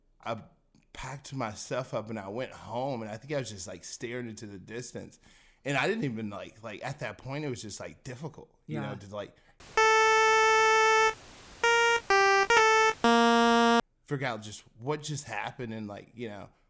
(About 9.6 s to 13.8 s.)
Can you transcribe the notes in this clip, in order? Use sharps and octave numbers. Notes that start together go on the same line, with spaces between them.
A4
A#4
G4
A#4
A4
A#3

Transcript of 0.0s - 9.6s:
I packed my stuff up and I went home and I think I was just like staring into the distance. And I didn't even like like at that point it was just like difficult, you Yeah. know, to like